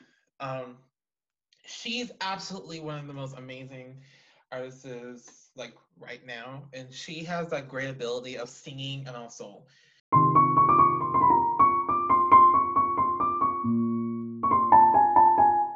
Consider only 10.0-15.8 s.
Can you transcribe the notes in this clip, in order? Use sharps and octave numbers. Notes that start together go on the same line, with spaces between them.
C3 D#3 C6
C#6
C#6
D6
C#6
C6
C6
B5
A#5
C#6
D6
C6
C6
C#6
C#6
C6
D6
C#6
A#2
C#6
C6
A5
G#5
A5
G#5